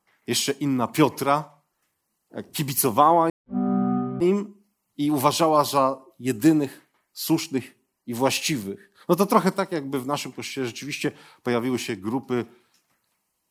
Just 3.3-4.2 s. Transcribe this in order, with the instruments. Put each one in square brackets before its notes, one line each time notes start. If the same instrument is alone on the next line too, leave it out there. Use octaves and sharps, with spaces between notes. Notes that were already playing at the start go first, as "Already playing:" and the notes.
[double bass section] C3 G3 [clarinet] B3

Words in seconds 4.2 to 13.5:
im i uważała za jedynych słusznych i właściwych. No to trochę tak, jakby w naszym kościele rzeczywiście pojawiły się grupy